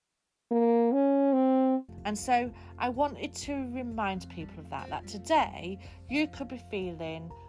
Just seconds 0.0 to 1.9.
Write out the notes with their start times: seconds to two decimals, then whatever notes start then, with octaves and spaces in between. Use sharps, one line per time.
0.51 A#3
0.93 C#4
1.33 C4